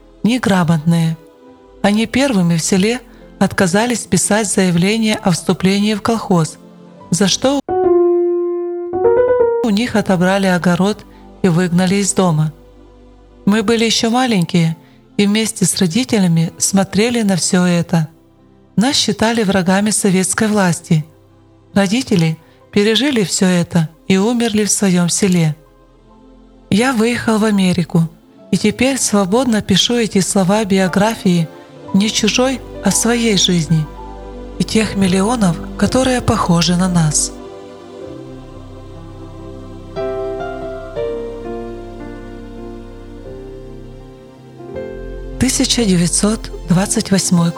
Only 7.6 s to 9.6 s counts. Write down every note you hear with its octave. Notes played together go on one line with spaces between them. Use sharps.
F#4
F4
F#4
A#4
B4
B4
A#4